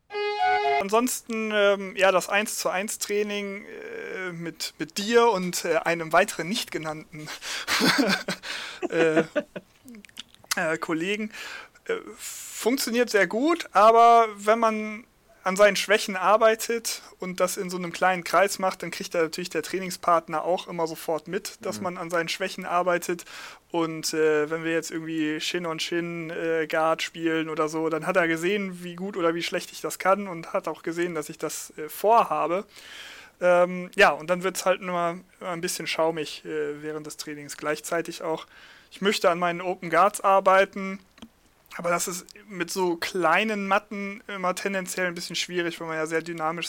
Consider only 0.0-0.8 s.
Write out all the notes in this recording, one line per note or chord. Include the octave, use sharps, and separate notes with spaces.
G#4
F#5
F5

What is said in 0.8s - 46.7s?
ansonsten, ähm, ja, das 1 zu 1 Training äh, mit, mit dir und äh, einem weiteren nicht genannten äh, äh, Kollegen äh, funktioniert sehr gut, aber wenn man an seinen Schwächen arbeitet und das in so einem kleinen Kreis macht, dann kriegt da natürlich der Trainingspartner auch immer sofort mit, dass mhm. man an seinen Schwächen arbeitet. Und äh, wenn wir jetzt irgendwie Shin on Shin äh, Guard spielen oder so, dann hat er gesehen, wie gut oder wie schlecht ich das kann und hat auch gesehen, dass ich das äh, vorhabe. Ähm, ja, und dann wird es halt nur ein bisschen schaumig äh, während des Trainings. Gleichzeitig auch, ich möchte an meinen Open Guards arbeiten aber das ist mit so kleinen Matten immer tendenziell ein bisschen schwierig, weil man ja sehr dynamisch